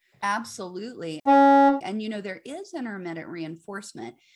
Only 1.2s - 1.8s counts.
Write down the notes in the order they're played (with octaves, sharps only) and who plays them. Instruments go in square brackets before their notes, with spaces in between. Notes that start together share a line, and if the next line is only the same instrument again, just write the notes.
[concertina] C#4